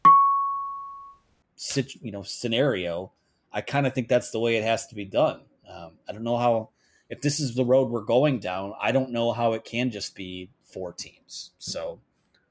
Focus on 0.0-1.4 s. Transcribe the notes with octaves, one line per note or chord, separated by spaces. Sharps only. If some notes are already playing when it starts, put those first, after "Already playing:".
C#6